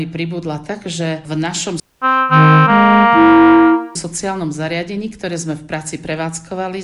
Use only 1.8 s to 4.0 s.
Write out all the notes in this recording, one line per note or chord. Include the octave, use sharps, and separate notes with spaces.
C4
D#3 C4
G#3 A#3
E4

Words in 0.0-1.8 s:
pribudla tak, že v našom